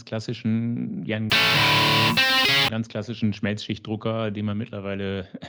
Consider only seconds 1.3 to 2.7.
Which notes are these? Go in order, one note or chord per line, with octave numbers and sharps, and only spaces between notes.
A3 C#4
D2 A2
C4
C#4 G#4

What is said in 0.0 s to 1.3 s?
klassischen, ja, einen